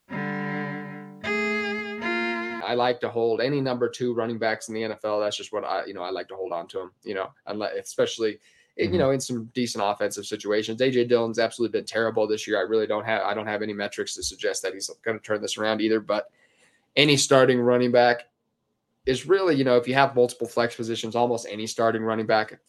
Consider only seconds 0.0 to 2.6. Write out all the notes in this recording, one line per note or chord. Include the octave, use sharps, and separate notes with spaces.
D3 G3
A3 G#4
A#3 F4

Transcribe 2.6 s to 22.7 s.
I like to hold any number two running backs in the NFL. That's just what I, you know, I like to hold on to him, you know, unless, especially, mm-hmm. you know, in some decent offensive situations. AJ Dillon's absolutely been terrible this year. I really don't have, I don't have any metrics to suggest that he's going to turn this around either, but any starting running back is really, you know, if you have multiple flex positions, almost any starting running back